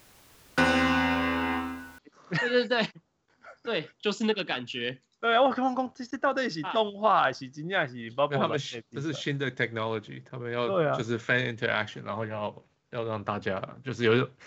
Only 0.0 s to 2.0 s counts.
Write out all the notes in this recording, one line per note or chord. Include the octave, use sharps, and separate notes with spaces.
E2 C4 F#6